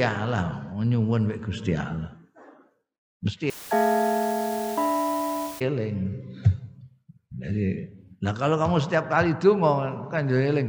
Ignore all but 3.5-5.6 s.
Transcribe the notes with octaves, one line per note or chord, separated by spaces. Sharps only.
A3 G#4 E5 F5 A5 G#6
D4 E5 B5